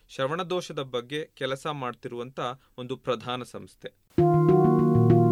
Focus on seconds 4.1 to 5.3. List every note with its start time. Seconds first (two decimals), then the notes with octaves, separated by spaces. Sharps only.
4.18 D#3 F4
4.34 D#3
4.49 F#3 F#4
4.64 A#3
4.79 A#3
4.95 A#2
5.10 D#3 F4